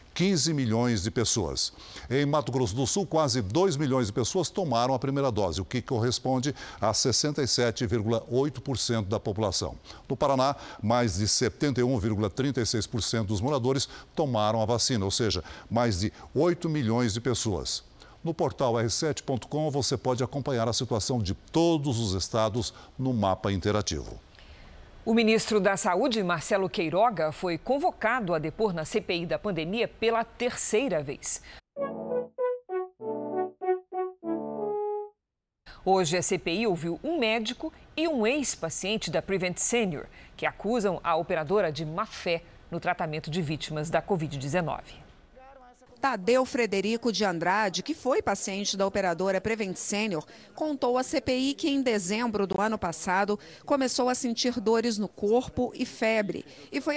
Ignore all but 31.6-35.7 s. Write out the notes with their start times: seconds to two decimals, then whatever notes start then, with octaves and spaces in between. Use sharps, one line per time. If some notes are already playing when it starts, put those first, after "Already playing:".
31.77 F#2 E3 A3 C#4 C#5
32.08 B4
32.39 B4
32.70 F#4
33.00 B2 A3 D4 A4
33.32 F#4
33.62 F#4
33.93 F#4
34.24 D2 D3 A3 D4 E4
34.55 G#4